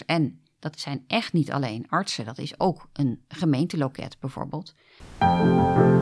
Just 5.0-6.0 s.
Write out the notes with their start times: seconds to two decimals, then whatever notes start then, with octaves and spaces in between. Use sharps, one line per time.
5.21 F2 G5
5.39 C3 F3 A3
5.58 F2
5.76 C3 F3 A3